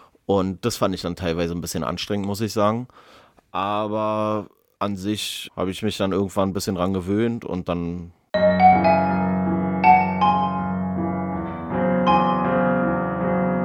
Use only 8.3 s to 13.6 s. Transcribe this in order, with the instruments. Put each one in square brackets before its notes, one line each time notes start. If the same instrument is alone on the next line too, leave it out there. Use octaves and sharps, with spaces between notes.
[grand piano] F#2 [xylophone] D#5
[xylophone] F#5
[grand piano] C#3 E3
[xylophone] E5 G#5
[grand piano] F#2
C#3 E3
[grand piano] F#2 [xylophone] F#5 A5
[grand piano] C#3 E3 [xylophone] G#5 C6
[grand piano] F#2
C#3 E3
E2
C#3 F#3 C4
[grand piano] E2 [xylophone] G#5 C6
[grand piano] C#3 F#3 C4
E2
C#3 F#3 C4